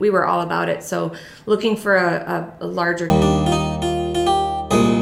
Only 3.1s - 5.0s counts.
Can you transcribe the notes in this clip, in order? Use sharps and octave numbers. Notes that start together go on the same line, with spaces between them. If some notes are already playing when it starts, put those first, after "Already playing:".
Already playing: D#2 D#3 G3 A#3
D4
F4
D#4
F4
F4
G4
C2 A#2 G#3 G#4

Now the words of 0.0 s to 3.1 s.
We were all about it. So, looking for a, a, a larger